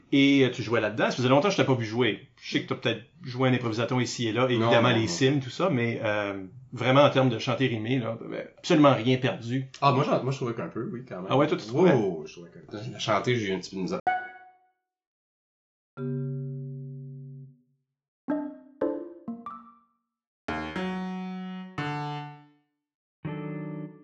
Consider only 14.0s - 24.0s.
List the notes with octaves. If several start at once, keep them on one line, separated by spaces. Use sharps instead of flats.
F#5
C#3 B3 G4
C4 D4 D#5
D4 E4 F4 A4 C5 D5
A#3
D6 E6
D#2
F#3
D3
D#3 F#3 D4 A4